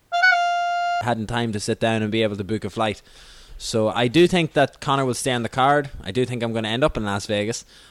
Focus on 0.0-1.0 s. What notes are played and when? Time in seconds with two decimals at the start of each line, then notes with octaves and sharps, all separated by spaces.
0.13 F5
0.22 F#5
0.32 F5